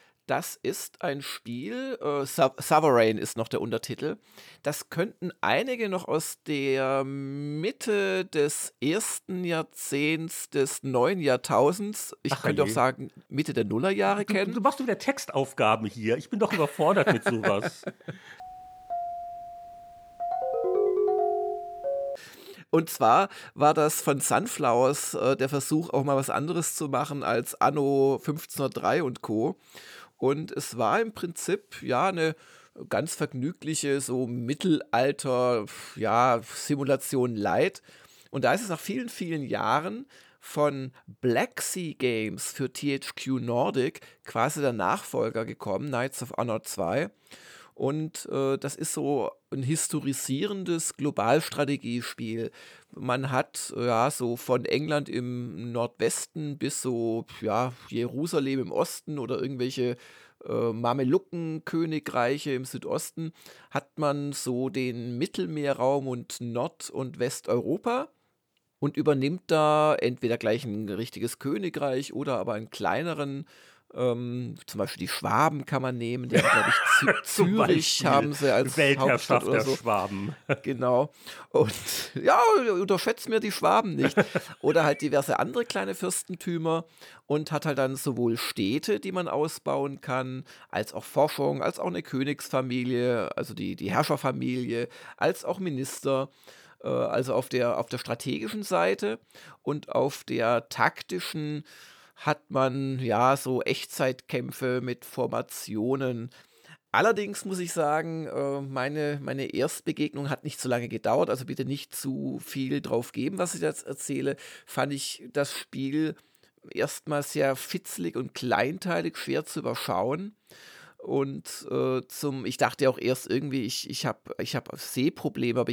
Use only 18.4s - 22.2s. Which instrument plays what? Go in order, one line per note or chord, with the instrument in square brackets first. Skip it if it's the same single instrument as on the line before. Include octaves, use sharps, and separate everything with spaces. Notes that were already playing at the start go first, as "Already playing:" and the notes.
Already playing: [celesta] F#5
F5
F5
F#5
C5
A#4
F#4
G#4
F#4
G#4
F#5
F5
C#5